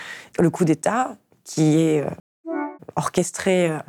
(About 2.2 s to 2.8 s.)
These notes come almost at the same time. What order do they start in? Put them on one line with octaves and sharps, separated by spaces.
E4 F#4 D4